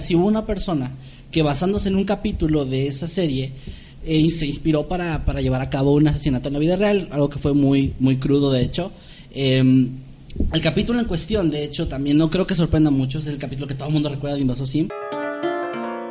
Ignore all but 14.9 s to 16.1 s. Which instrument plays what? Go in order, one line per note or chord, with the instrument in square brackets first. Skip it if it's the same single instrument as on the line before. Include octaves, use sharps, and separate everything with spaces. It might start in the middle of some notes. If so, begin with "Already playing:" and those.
Already playing: [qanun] G#4 [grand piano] D5 E5
[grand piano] D5 E5
[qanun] D4
[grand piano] D5 E5
[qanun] F4 [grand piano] D5 E5
[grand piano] C5 D5
[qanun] A#3
[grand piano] B4 C#5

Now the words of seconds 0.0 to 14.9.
Si hubo una persona que basándose en un capítulo de esa serie eh, se inspiró para, para llevar a cabo un asesinato en la vida real, algo que fue muy, muy crudo de hecho. Eh, el capítulo en cuestión, de hecho, también no creo que sorprenda a muchos, es el capítulo que todo el mundo recuerda de Invasor Sim.